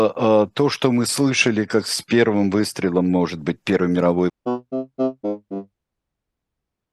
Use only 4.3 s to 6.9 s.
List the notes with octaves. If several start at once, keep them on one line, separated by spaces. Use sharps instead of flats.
B2
C3
C3
G#2
G2